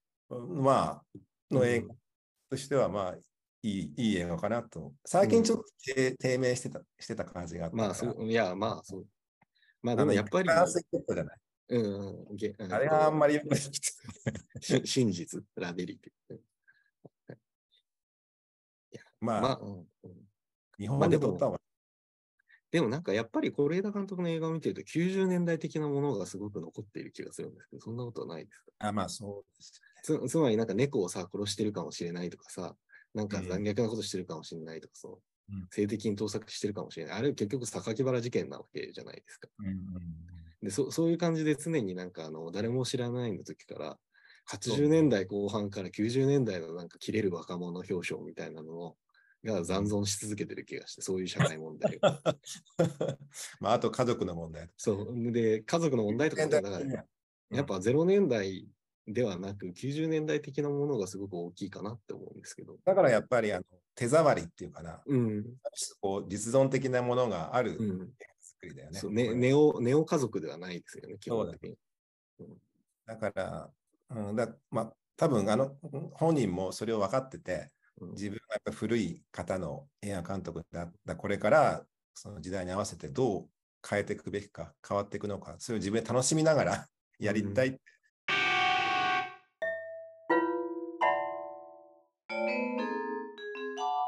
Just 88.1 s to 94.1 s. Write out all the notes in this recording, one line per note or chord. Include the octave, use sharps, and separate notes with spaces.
F#4 G4
E5
E4 F4 B4 C#5 F5
D5 E5 F#5 A5 B5 C6
A3 F4 C#5 D5 G5
A3 B3 B4 C5 D#5
A#3 C4 D#4 G#4 A4
G#4
C4 G#4
F5 F#5 A5 B5 D6